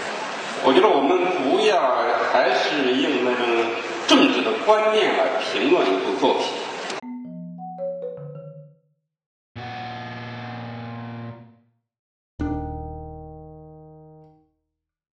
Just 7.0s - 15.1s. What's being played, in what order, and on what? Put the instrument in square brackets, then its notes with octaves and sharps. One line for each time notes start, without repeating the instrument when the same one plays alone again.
[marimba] B3
F3
F#5
C#5
B4
D3
D#3
[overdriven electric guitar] A#2 F#4
[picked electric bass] D#1 D4 [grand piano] D#3